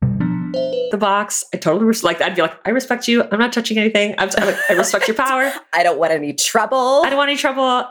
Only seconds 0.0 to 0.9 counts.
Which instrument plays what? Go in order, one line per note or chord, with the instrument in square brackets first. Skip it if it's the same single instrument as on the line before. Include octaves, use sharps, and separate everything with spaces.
[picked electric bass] B2 G3
[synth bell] F3 B3 [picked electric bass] D4
[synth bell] C5 E5
B4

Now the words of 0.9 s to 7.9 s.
the box. I totally res- like. I'd be like, I respect you. I'm not touching anything. I'm, I'm like, I respect your power. I don't want any trouble. I don't want any trouble.